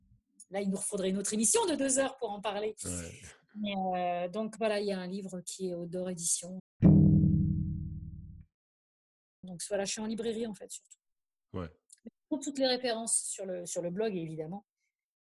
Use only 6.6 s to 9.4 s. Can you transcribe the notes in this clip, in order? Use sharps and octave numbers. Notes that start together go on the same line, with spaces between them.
D1 F#2 D#3 G3